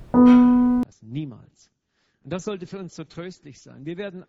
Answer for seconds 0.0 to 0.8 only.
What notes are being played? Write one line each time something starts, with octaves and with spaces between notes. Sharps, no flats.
B3